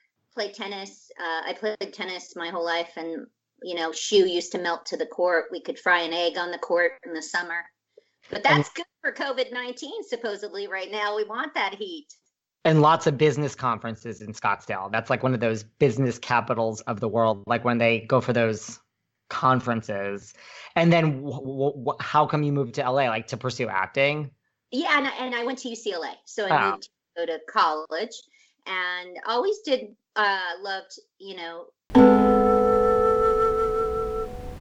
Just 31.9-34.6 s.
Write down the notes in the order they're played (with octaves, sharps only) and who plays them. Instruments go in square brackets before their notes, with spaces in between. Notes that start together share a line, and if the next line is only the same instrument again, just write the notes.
[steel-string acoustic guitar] G#3 B3 [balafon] C4 B4 [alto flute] A4